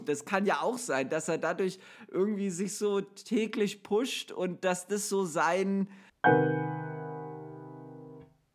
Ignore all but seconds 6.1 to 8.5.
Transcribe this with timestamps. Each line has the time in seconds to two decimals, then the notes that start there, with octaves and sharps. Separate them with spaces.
6.24 C3 D#3 B4 F#5 G#5 G6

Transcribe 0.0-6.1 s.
Das kann ja auch sein, dass er dadurch irgendwie sich so täglich pusht und dass das so sein